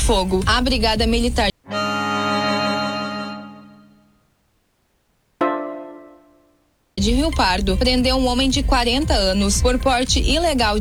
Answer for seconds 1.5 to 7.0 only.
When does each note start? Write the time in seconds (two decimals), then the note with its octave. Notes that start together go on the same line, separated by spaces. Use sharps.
1.68 G#2 D3 G#3 C#4 D#5 F6
5.41 D4 F4 C5 D5 E5